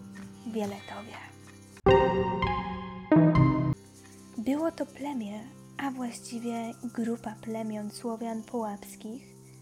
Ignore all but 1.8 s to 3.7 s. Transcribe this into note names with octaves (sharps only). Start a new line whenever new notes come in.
A#2 F#3 G4 C5 A#5
F#3 G#5 C6
E3 D#4
C3 C6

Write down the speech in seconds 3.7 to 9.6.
Było to plemię, a właściwie grupa plemion Słowian Połapskich,